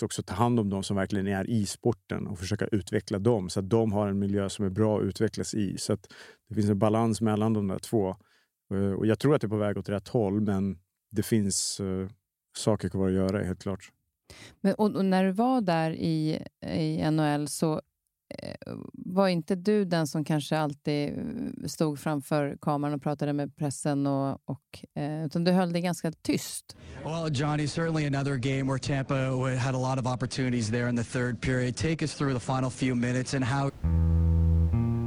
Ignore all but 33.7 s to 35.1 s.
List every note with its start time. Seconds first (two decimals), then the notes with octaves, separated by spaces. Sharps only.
33.84 E2
34.73 A#2